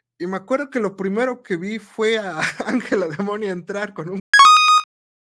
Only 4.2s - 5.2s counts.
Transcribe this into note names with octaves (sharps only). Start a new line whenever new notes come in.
G#6
C#6
D#6